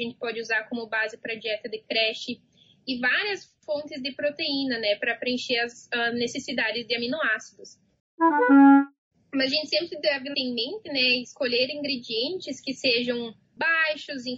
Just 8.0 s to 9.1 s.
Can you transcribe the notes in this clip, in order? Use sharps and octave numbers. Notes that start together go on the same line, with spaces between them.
E4
D4
B4
C#4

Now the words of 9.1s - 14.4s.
Mas a gente sempre deve ter em mente, né, escolher ingredientes que sejam baixos em